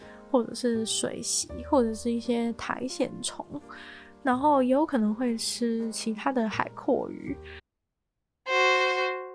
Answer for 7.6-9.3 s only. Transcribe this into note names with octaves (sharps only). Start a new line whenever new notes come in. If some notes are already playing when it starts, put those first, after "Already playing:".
F#4 C5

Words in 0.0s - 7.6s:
或者是水螅，或者是一些苔藓虫，然后也有可能会吃其他的海阔鱼。